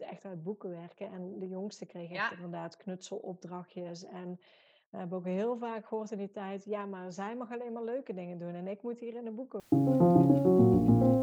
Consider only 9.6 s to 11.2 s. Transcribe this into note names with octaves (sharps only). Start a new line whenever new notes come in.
C#3
C4
F3
C#3
C#4
F#3
A#2
A#1
A#2
C4